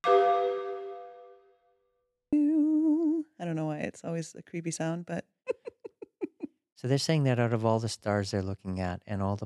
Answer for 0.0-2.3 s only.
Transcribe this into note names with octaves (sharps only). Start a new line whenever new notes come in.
G4 B4 F5 D6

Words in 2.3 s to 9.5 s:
don't know why it's always a creepy sound, but So they're saying that out of all the stars they're looking at and all the